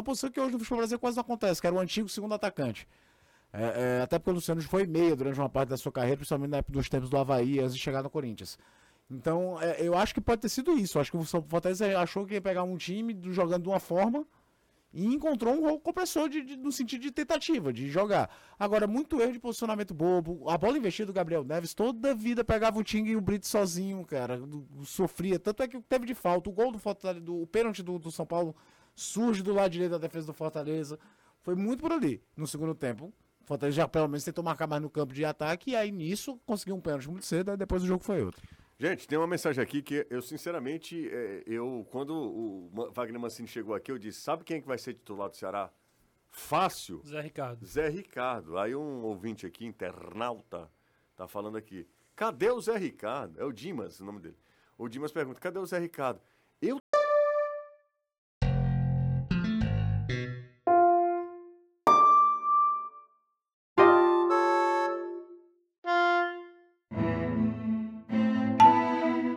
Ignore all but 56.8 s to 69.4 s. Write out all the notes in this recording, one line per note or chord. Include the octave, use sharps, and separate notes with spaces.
D5
F1
F3
A3
G#1
B2
F4
D6
F4 G4 D#5 A5
A4 C#5 E6
F4
E2 A2 E3
A3
A2 C4
B3 E4 A5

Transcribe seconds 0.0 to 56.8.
Uma posição que hoje no futebol brasileiro quase não acontece, que era o antigo segundo atacante. É, é, até porque o Luciano foi meia durante uma parte da sua carreira, principalmente na época dos tempos do Havaí, antes de chegar no Corinthians. Então, é, eu acho que pode ter sido isso. Eu acho que o Fortaleza achou que ia pegar um time do- jogando de uma forma e encontrou um compressor de, de- no sentido de tentativa, de jogar. Agora, muito erro de posicionamento bobo. A bola investida do Gabriel Neves, toda a vida pegava o Ting e o Brito sozinho, cara. Sofria. Tanto é que teve de falta. O gol do Fortaleza, do, o pênalti do, do São Paulo surge do lado direito da defesa do Fortaleza. Foi muito por ali no segundo tempo. O Fortaleza já pelo menos tentou marcar mais no campo de ataque e aí nisso conseguiu um pênalti muito cedo, aí depois o jogo foi outro. Gente, tem uma mensagem aqui que eu, sinceramente, é, eu, quando o Wagner Mancini chegou aqui, eu disse, sabe quem é que vai ser titular do Ceará? Fácil. Zé Ricardo. Zé Ricardo. Aí um ouvinte aqui, internauta, tá falando aqui. Cadê o Zé Ricardo? É o Dimas, o nome dele. O Dimas pergunta, cadê o Zé Ricardo? Eu